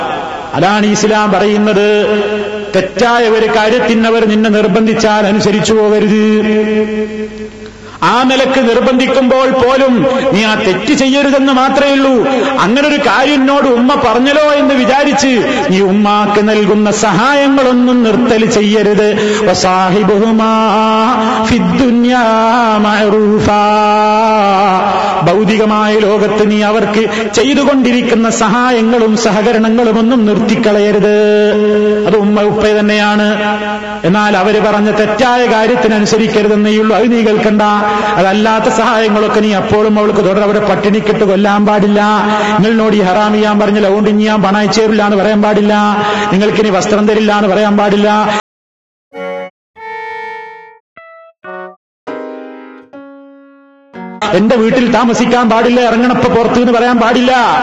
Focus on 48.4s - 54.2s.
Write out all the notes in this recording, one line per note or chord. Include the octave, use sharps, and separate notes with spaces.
F#3 C#4 A#4 C#5 F#5
A4 A#4
E5
F#3 F#4 D#5 F#5 D6
C4 D#4 G4 G#4 A#4 B4
C#4
F#3 A#3